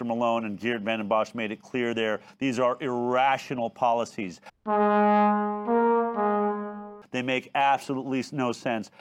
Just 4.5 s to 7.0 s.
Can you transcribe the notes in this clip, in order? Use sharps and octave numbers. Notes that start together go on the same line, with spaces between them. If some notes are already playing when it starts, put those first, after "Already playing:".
G#3
A#3
G#3